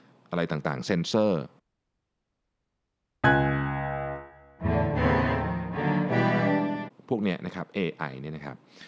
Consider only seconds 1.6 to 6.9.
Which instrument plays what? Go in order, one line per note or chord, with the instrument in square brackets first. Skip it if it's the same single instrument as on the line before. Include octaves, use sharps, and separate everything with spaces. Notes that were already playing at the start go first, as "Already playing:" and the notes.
[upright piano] C#2 G#5 F#6 G#6
[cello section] E2 A2 D3
D#2 A2 C#3 B3 C4
D#3 F3
D3 D#3 F#3 A#3
B2 E3 G3 G#3 B3 G4
D4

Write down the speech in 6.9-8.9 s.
พวกเนี้ยนะครับ AI เนี่ยนะครับ